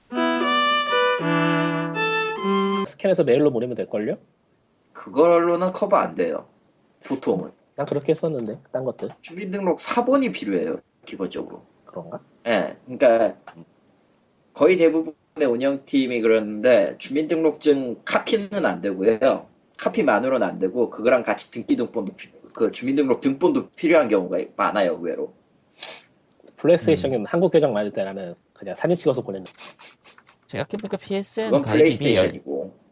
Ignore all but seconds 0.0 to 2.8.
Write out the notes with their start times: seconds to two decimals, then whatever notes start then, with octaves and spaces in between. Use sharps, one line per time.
0.12 B3 E4
0.44 D5
0.89 B4 D5
1.22 E3 D4
1.96 A4 A5
2.39 G3 C6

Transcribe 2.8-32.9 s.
스캔해서 메일로 보내면 될 걸요? 그걸로는 커버 안 돼요. 보통은 난 그렇게 했었는데 딴 것들 주민등록 사본이 필요해요. 기본적으로. 그런가? 예, 그러니까 거의 대부분의 운영팀이 그러는데 주민등록증 카피는 안 되고요. 카피만으로는 안 되고 그거랑 같이 등기 등본도 필- 그 주민등록 등본도 필요한 경우가 많아요, 의외로. 플레이스테이션은 한국 계정 만들 때 나는 그냥 사진 찍어서 보냈는데 생각해보니까 PSN 그건 가입이 열, 플레이스테이션이고.